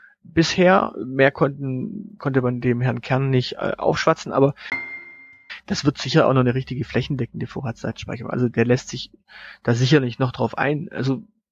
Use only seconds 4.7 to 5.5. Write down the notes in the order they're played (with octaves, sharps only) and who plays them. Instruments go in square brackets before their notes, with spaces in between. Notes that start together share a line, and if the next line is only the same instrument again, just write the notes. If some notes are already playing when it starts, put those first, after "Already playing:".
[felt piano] C7